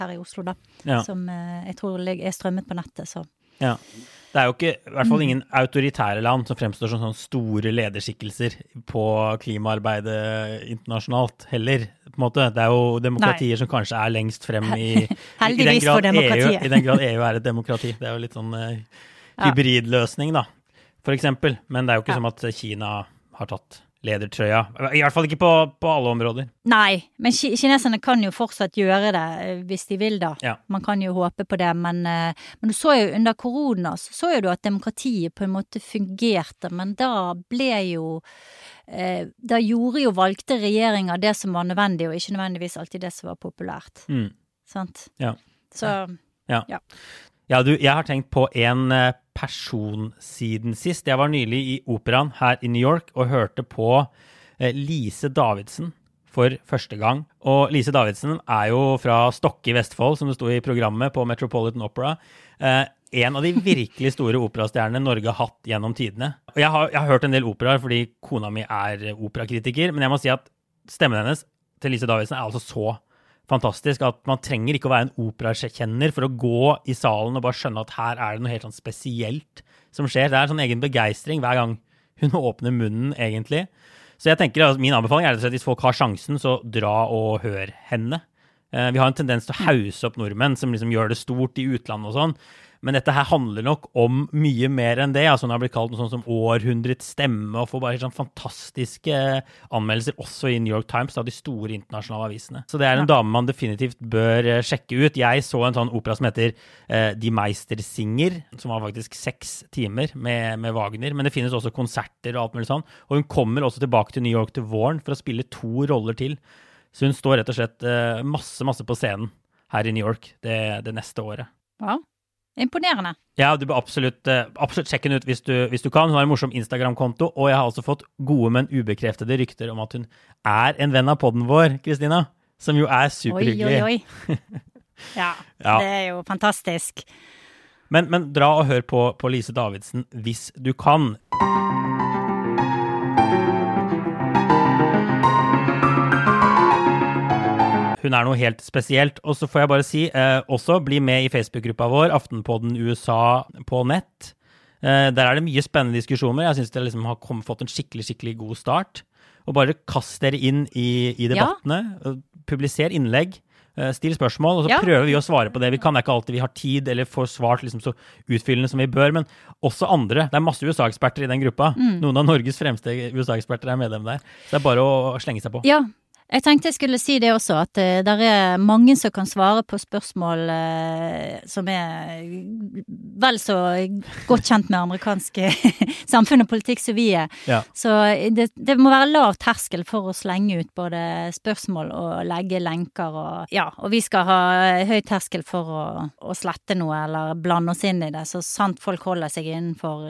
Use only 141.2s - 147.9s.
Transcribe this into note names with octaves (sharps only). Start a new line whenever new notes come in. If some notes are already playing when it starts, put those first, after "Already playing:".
B5
G3 A#5 C6
G3
C3
C3
G3 A5 B5
G3
G3
A#2
C3 G#5 A#5
F3
F3
C3
A2 G5 A5
F#3
F#3
F#3
G3
E3
E3
C3
G3 G#5 A#5
D#3 A5 B5
C3
D#3
G#3
C3
C3 A#5 C6
C3
C#3
C#3
C#3 D6 E6
C#3
C#3 F6 G6
G#3 C6 D6
G#3 B5 C#6
F3 A5 B5
F3 G#5 A#5
C#3
C#3
C#3
A2 F#5 G#5
A2
A2 G5 A5
G#3